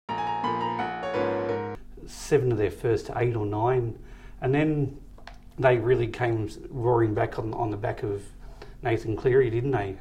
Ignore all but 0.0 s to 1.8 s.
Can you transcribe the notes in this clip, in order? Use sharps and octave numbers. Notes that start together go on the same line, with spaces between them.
A#1 A#5
G#5
A#5
A#2 F3 B5
A#5
A#1 F#5
C#5
G#2 F3 A#3 C#4 B4
G#2 A#4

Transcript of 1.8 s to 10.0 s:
seven of their first eight or nine, and then they really came roaring back on on the back of Nathan Cleary, didn't they?